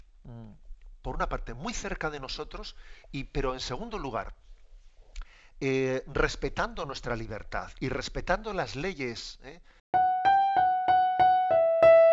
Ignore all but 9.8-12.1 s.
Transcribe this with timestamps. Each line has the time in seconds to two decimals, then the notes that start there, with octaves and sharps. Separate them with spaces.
9.94 F#5
10.25 G5
10.57 F#5
10.88 F#5
11.20 F#5
11.51 E5
11.83 E5